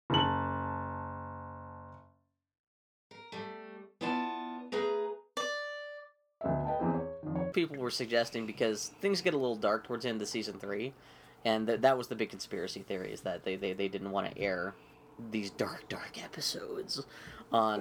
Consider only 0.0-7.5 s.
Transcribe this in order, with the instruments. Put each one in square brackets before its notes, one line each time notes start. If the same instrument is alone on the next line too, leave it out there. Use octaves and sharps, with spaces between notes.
[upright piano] F#1 A5 F#7
[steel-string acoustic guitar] A#4
G3 A3
B3 E4 F4 D5 A5
A3 G#4 B4 A#5
[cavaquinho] D5
[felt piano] D2 B3 D#5 E5
B4 D#5 G5 A5
E2 E3 C4
C#5
F2 D#3
C#5